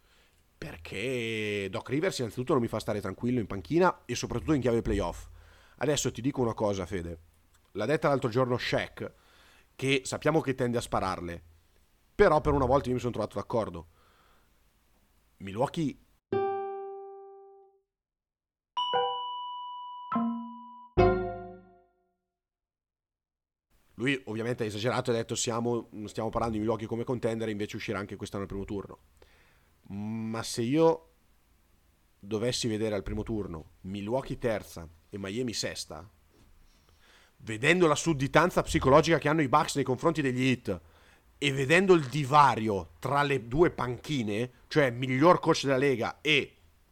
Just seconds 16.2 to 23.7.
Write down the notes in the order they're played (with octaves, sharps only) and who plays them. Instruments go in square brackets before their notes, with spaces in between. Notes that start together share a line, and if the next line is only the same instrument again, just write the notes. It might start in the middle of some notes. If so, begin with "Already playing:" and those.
[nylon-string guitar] G4
[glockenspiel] B5 F#7
[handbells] B4 G5
A#3 C6 E6
[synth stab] G#1 G#2 F#3 F#4 C5 F5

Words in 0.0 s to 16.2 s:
Perché Doc Rivers innanzitutto non mi fa stare tranquillo in panchina e soprattutto in chiave playoff. Adesso ti dico una cosa, Fede. L'ha detta l'altro giorno Shaq, che sappiamo che tende a spararle. Però per una volta io mi sono trovato d'accordo. Milwaukee,